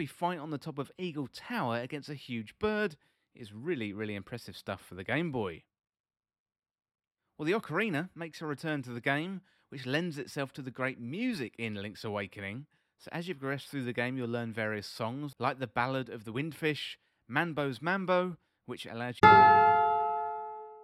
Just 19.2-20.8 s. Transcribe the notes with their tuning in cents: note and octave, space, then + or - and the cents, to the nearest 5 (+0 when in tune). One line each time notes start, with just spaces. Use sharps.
A4 -35 F5 +0